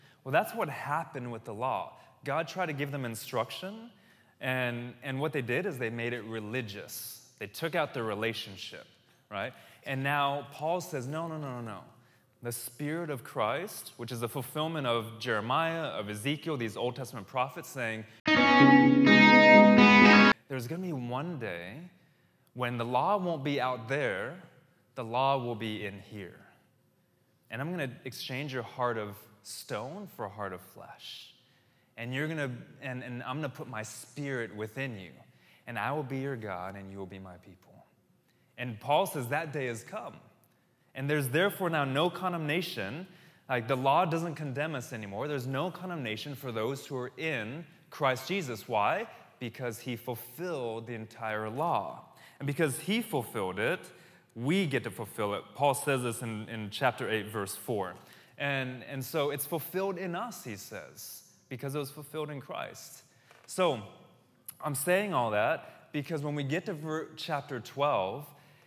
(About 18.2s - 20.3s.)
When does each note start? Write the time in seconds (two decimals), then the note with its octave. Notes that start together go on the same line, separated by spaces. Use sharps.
18.28 D#4
18.36 B3 C#4
18.60 C#3
18.83 C#3
19.06 G#3 D#4
19.30 B3
19.54 G#3
19.78 G#3 B3
20.01 G#3 D#4
20.13 C#4